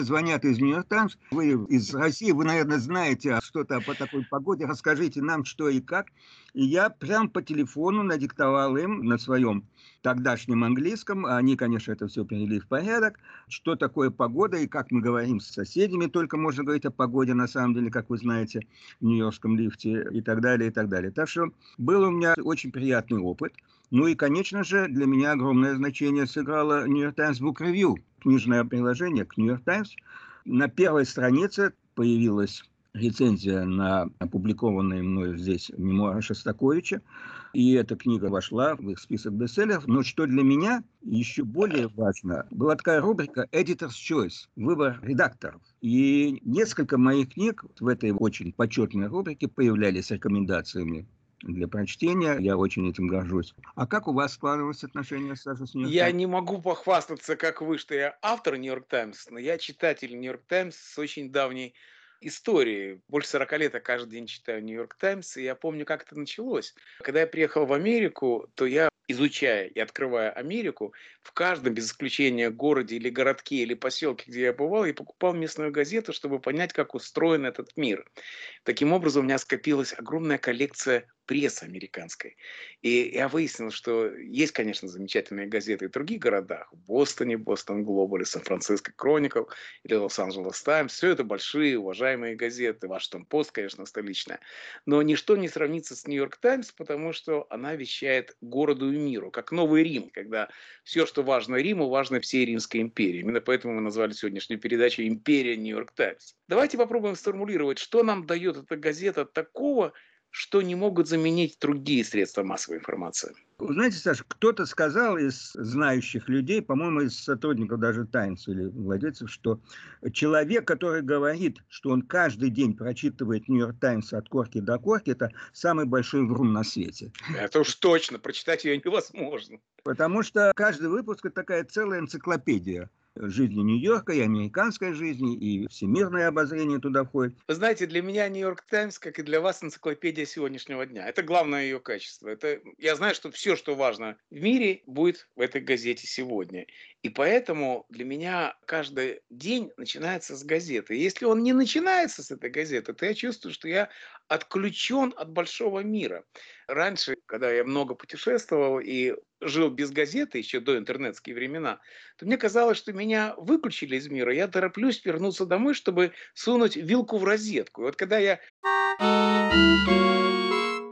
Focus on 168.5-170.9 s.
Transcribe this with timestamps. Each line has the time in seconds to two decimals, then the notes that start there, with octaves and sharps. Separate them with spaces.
168.65 G4 A#5 C#6
169.00 G#3 F#4 A4 D#5 A#5
169.51 D2 G3 E4 B5 F6
169.87 G3 A#3 F4 F#4 C#5 F5 C#6
170.51 G#4 B5 C6 E6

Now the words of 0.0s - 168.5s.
звонят из Нью-Йорк Таймс, вы из России, вы, наверное, знаете что-то по такой погоде, расскажите нам, что и как. И я прям по телефону надиктовал им на своем тогдашнем английском, они, конечно, это все перевели в порядок, что такое погода и как мы говорим с соседями, только можно говорить о погоде, на самом деле, как вы знаете, в Нью-Йоркском лифте и так далее, и так далее. Так что был у меня очень приятный опыт. Ну и, конечно же, для меня огромное значение сыграло New York Times Book Review, книжное приложение к New York Times. На первой странице появилась рецензия на опубликованные мною здесь мемуары Шостаковича. И эта книга вошла в их список бестселлеров. Но что для меня еще более важно, была такая рубрика «Editor's Choice»– выбор редакторов. И несколько моих книг в этой очень почетной рубрике появлялись рекомендациями для прочтения. Я очень этим горжусь. А как у вас складывались отношения с Сашей Нью-Йорк Я не могу похвастаться, как вы, что я автор Нью-Йорк Таймс, но я читатель Нью-Йорк Таймс с очень давней истории. Больше 40 лет я каждый день читаю Нью-Йорк Таймс, и я помню, как это началось. Когда я приехал в Америку, то я изучая и открывая Америку, в каждом, без исключения, городе или городке или поселке, где я бывал, я покупал местную газету, чтобы понять, как устроен этот мир. Таким образом, у меня скопилась огромная коллекция прессы американской. И я выяснил, что есть, конечно, замечательные газеты в других городах. В Бостоне, Бостон Глобал, Сан-Франциско Кроникл или Лос-Анджелес Таймс. Все это большие, уважаемые газеты. Вашингтон Пост, конечно, столичная. Но ничто не сравнится с Нью-Йорк Таймс, потому что она вещает городу и миру, как Новый Рим, когда все, что важно Риму, важно всей Римской империи. Именно поэтому мы назвали сегодняшнюю передачу «Империя Нью-Йорк Таймс». Давайте попробуем сформулировать, что нам дает эта газета такого, что не могут заменить другие средства массовой информации. Знаете, Саша, кто-то сказал из знающих людей, по-моему, из сотрудников даже Таймс или владельцев, что человек, который говорит, что он каждый день прочитывает Нью-Йорк Таймс от корки до корки, это самый большой врун на свете. Это уж точно, прочитать ее невозможно. Потому что каждый выпуск– это такая целая энциклопедия жизни Нью-Йорка, и американской жизни, и всемирное обозрение туда входит. Вы знаете, для меня Нью-Йорк Таймс, как и для вас, энциклопедия сегодняшнего дня. Это главное ее качество. Это, я знаю, что все, что важно в мире, будет в этой газете сегодня. И поэтому для меня каждый день начинается с газеты. Если он не начинается с этой газеты, то я чувствую, что я отключен от большого мира. Раньше, когда я много путешествовал и жил без газеты еще до интернетские времена, то мне казалось, что меня выключили из мира. Я тороплюсь вернуться домой, чтобы сунуть вилку в розетку. И вот когда я